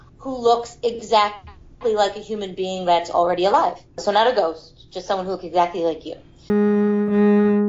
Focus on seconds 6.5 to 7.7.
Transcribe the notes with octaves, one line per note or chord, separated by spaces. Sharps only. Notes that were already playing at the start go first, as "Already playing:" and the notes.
Already playing: G#3
G#3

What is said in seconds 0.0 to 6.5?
who looks exactly like a human being that's already alive. So not a ghost, just someone who looks exactly like you.